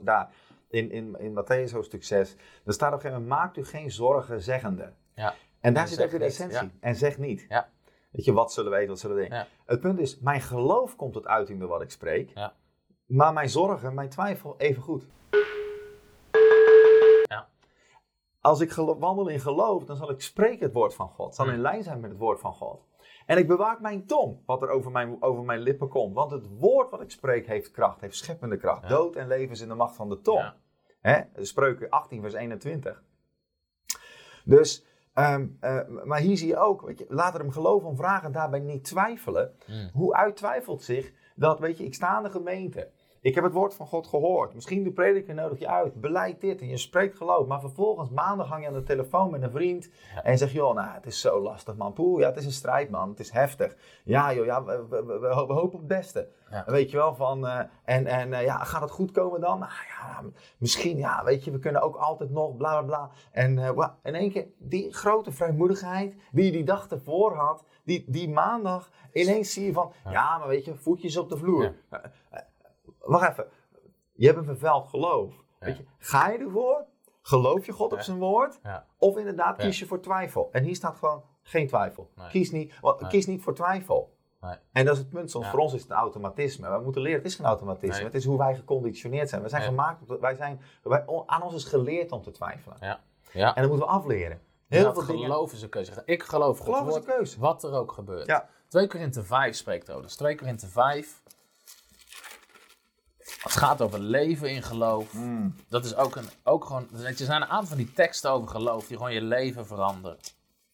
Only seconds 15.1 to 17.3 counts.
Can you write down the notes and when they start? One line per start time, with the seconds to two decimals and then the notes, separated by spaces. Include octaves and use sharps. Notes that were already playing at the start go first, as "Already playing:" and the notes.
15.33 G#4
16.34 A4
16.51 A4
16.67 A4
16.84 A4
17.02 A4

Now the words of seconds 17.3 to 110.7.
Ja. Als ik wandel in geloof, dan zal ik spreken het woord van God. Zal Hmm. in lijn zijn met het woord van God. En ik bewaak mijn tong, wat er over mijn, over mijn lippen komt. Want het woord wat ik spreek heeft kracht, heeft scheppende kracht. Ja. Dood en leven is in de macht van de tong. Ja. Hè? Spreuken 18, vers 21. Dus, ehm, eh, maar hier zie je ook, weet je, laat er hem geloven om vragen en daarbij niet twijfelen. Mm. Hoe uittwijfelt zich dat, weet je, ik sta in de gemeente. Ik heb het woord van God gehoord. Misschien de prediker nodig je uit. Beleid dit en je spreekt geloof. Maar vervolgens maandag hang je aan de telefoon met een vriend. Ja. En je zegt, joh, nou, het is zo lastig man. Poeh, ja, het is een strijd man. Het is heftig. Ja, joh, ja, we, we, we, we hopen op het beste. Ja. Weet je wel, van, eh, en, en eh, ja, gaat het goed komen dan? Nou ja, misschien, ja, weet je, we kunnen ook altijd nog, bla, bla, bla. En eh, in één keer, die grote vrijmoedigheid die je die dag ervoor had, die, die maandag, ineens zie je van, ja, maar weet je, voetjes op de vloer. Ja. Wacht even, je hebt een vervuild geloof. Ja. Weet je, ga je ervoor? Geloof je God op zijn woord? Of inderdaad kies je voor twijfel? En hier staat gewoon geen twijfel. Nee. Kies, niet, Nee. kies niet voor twijfel. Nee. En dat is het punt. Soms Ja. voor ons is het een automatisme. We moeten leren, het is geen automatisme. Nee. Het is hoe wij geconditioneerd zijn. We zijn gemaakt, wij zijn, wij, aan ons is geleerd om te twijfelen. Ja. ja. En dat moeten we afleren. Heel veel geloof is een keuze. Ik geloof Geloof is woord, een keuze. wat er ook gebeurt. Ja. 2 Korinthe 5 spreekt over. Dus 2 Korinthe 5. Het gaat over leven in geloof. Mm. Dat is ook, een, ook gewoon. Er zijn een aantal van die teksten over geloof die gewoon je leven veranderen.